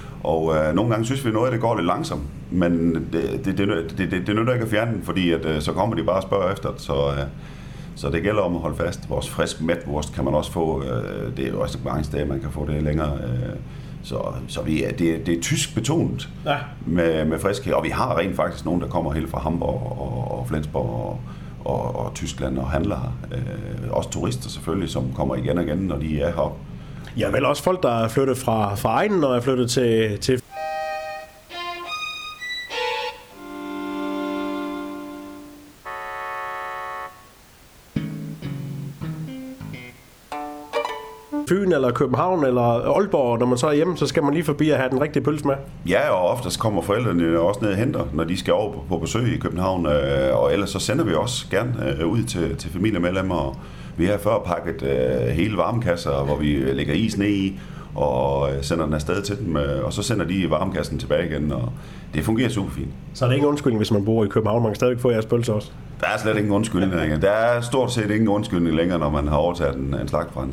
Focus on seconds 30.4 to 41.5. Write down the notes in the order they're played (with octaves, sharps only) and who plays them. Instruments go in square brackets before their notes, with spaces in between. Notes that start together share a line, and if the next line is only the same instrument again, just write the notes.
[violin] D#5 G5
[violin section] F4
D#6
B6
A#4 B4 C#5 A5
[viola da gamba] G3 D4 F4
[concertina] F#4 A4 C#5 D#5 B5
[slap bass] D#3 G#3 A3 C#4
A#1 C#3 E3 F#3
E1 D#3 E3
C4
G#1
B2
[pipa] D3
C#4 A#4 D5
A4 B5
[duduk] D4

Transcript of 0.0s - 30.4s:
Og øh, nogle gange synes vi, noget af det går lidt langsomt, men det, det, det, det, det, det nytter ikke at fjerne den, fordi at, øh, så kommer de bare og spørger efter det. Så, øh, så det gælder om at holde fast. Vores frisk mætwurst kan man også få. Øh, det er jo også mange steder, man kan få det længere. Øh, så, så vi er, det, det er tysk betonet ja. med, med friskhed, og vi har rent faktisk nogen, der kommer helt fra Hamburg og, og Flensborg og, og, og Tyskland og handler her. Øh, også turister selvfølgelig, som kommer igen og igen, når de er heroppe. Ja, vel også folk, der er flyttet fra, fra Ejden og er flyttet til, til